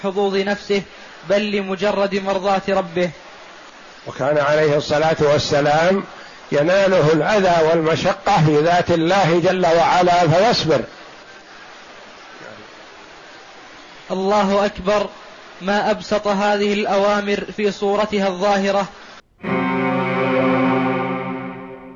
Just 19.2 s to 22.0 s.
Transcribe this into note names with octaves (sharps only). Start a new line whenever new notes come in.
C3 F#3